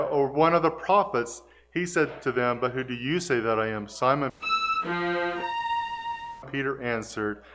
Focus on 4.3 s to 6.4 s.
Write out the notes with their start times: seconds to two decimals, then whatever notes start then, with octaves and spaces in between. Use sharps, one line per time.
4.44 E6
4.85 F3
5.41 A#5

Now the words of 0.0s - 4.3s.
or one of the prophets. He said to them, But who do you say that I am? Simon